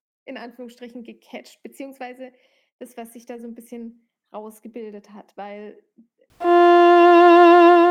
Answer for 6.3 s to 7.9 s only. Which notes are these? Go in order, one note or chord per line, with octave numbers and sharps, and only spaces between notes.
F4